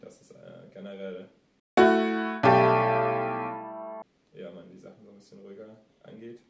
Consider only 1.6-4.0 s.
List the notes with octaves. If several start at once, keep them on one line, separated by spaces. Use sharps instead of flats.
A3 E4 F#4 F#5
B1 G3 A3 G4 A5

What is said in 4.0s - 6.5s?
ja, man die Sachen so ein bisschen ruhiger angeht.